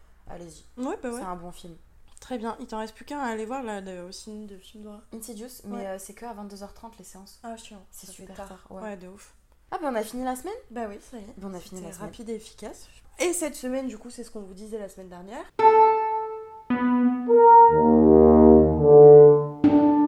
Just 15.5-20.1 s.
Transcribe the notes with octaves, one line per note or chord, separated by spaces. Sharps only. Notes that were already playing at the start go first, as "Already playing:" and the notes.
A4
B3
A#4
D#2
D3
D4